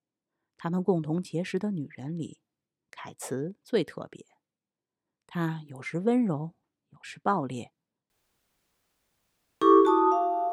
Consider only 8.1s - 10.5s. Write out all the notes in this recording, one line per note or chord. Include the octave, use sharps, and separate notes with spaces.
E4 G4 A4 C#6 D6
F#4 A5 D#6
F5